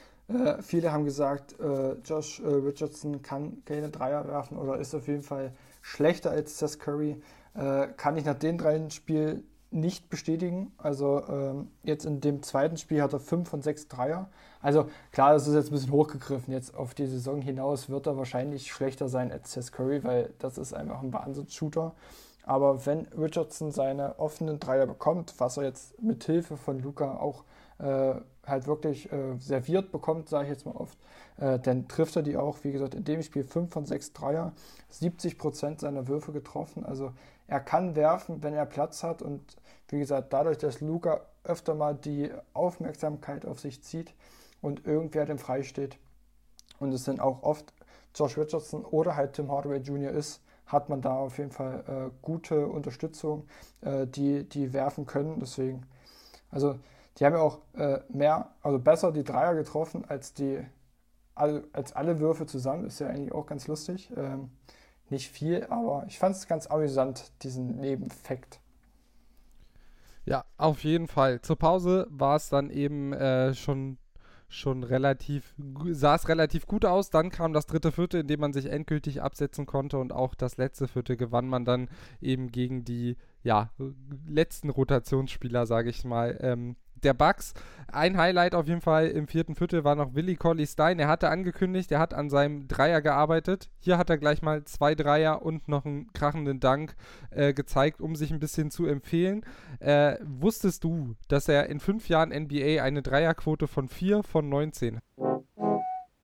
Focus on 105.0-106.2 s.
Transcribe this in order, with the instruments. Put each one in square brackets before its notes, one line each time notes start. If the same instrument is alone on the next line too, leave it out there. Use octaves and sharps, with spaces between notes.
[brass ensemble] C3 D#3 A3 C4 F#4
[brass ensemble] C3 E3 G#3 [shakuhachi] F#5